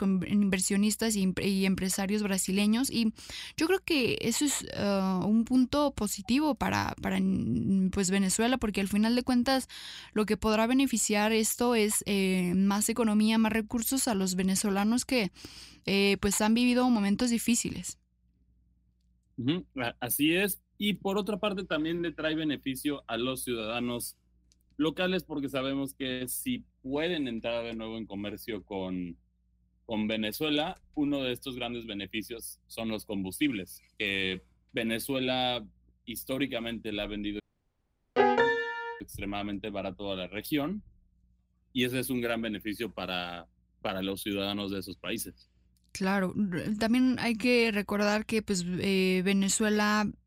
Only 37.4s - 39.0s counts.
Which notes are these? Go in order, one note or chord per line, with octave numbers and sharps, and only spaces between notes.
B3 G4 G#4
A#4 A6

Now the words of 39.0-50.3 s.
extremadamente barato a la región y ese es un gran beneficio para, para los ciudadanos de esos países. Claro, también hay que recordar que pues eh, Venezuela